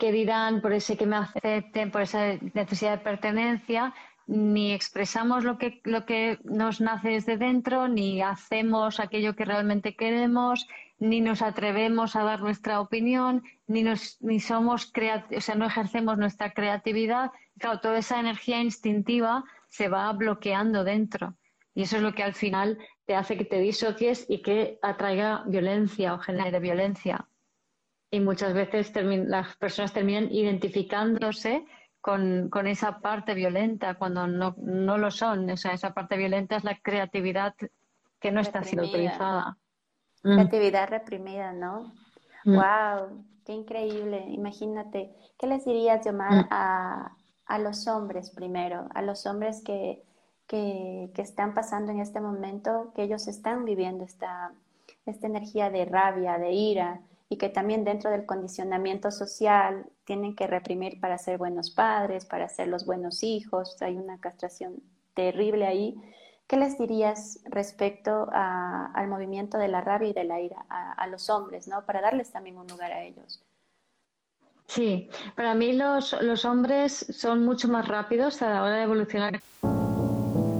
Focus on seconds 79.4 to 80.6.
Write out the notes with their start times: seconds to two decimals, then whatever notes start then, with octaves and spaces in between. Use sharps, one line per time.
79.63 A#1 G#2 F3 A3 C#4
79.98 A#1 G#2 F3 A3 C#4
80.34 A2 E3 G#3 B3 D4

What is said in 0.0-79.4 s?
que dirán, por ese que me acepten, por esa necesidad de pertenencia, ni expresamos lo que, lo que nos nace desde dentro, ni hacemos aquello que realmente queremos, ni nos atrevemos a dar nuestra opinión, ni, nos, ni somos o sea, no ejercemos nuestra creatividad. Claro, toda esa energía instintiva se va bloqueando dentro. Y eso es lo que al final te hace que te disocies y que atraiga violencia o genere violencia y muchas veces las personas terminan identificándose con, esa parte violenta cuando no, no, lo son. O sea, esa parte violenta es la creatividad que no está siendo utilizada. Mm. Creatividad reprimida, ¿no? ¡Wow! Mm. ¡Qué increíble! Imagínate. ¿Qué les dirías, Yomar, mm. a, a los hombres primero? A los hombres que, que, que, están pasando en este momento, que ellos están viviendo esta, esta energía de rabia, de ira, y que también dentro del condicionamiento social tienen que reprimir para ser buenos padres, para ser los buenos hijos, hay una castración terrible ahí. ¿Qué les dirías respecto al movimiento de la rabia y de la ira a, los hombres, ¿no? para darles también un lugar a ellos? Sí, para mí los, los, hombres son mucho más rápidos a la hora de evolucionar